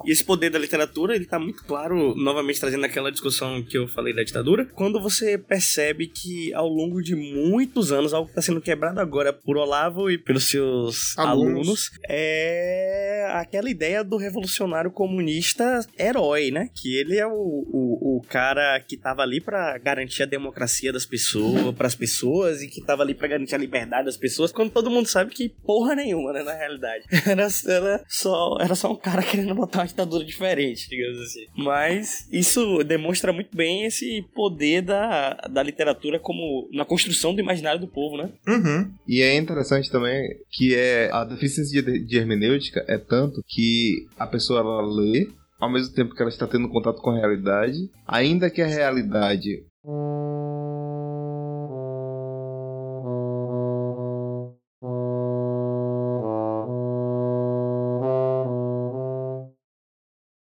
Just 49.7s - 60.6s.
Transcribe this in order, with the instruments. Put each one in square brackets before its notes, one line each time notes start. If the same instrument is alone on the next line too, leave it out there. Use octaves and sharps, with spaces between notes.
[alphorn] D3
C3
B2
B2
B2
B2
A2
B2
C3
B2
C3